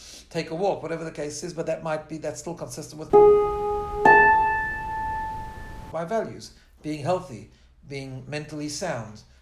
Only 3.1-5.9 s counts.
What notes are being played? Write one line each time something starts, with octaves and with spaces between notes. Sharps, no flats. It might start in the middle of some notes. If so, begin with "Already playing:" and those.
G#4
A5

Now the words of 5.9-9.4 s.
my values. Being healthy, being mentally sound,